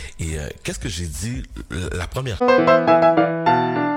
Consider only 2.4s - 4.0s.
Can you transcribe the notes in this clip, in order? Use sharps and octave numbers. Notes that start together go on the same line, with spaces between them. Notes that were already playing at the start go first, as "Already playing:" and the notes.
Already playing: B3
C5
E3
C5 E5
E3 E5 G#5
E5 G#5
E3 D5 F5
B2 F5 A5
D4